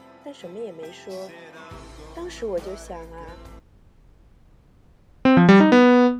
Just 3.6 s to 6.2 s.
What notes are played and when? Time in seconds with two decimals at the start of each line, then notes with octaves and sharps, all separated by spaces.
5.25 C4
5.37 F3
5.49 G3
5.60 D#4
5.72 B3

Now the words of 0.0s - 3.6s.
但什么也没说。当时我就想啊，